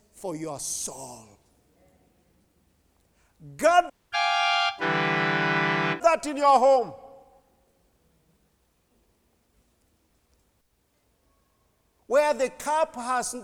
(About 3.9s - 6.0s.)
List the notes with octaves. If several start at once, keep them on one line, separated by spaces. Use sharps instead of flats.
F5 G5 G#5 D6 F6
D3 E3 G3 B4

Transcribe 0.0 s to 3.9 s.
for your soul. Guard